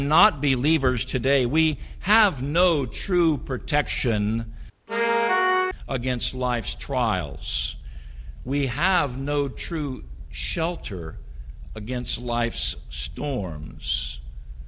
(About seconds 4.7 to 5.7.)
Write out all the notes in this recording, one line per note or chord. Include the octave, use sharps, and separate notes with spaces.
G#3 A#3
F#4